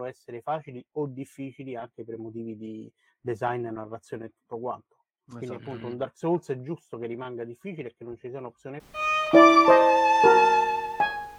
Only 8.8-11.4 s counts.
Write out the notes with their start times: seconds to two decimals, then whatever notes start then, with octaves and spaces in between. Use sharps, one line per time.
8.96 D#5
9.33 E4 D5 D6
9.68 C5 D#5 A5
10.24 F#4 A#4
11.00 G#5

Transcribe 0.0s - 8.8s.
essere facili o difficili anche per motivi di design, narrazione e tutto quanto. Quindi esatto. appunto un Dark Souls è giusto che rimanga difficile e che non ci sia un'opzione